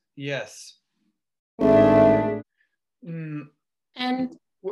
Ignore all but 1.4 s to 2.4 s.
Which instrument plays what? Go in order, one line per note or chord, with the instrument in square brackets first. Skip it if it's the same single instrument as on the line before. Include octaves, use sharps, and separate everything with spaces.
[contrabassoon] G#1 [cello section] A2 D4 [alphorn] A3 [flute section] G#4 E5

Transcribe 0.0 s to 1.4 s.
Yes.